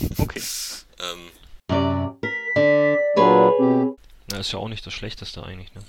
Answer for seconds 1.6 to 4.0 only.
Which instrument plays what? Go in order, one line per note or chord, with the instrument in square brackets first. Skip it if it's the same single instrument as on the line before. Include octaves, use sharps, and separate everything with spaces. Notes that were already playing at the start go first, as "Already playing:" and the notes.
[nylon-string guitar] F#2 C3 D5
[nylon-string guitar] A#4 [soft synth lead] B6
[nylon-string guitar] D3 [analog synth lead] D5
[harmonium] A#2 F#3 D4 [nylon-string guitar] G#4 B4 C#5 [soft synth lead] B5
[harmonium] B2 G4 [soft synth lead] C4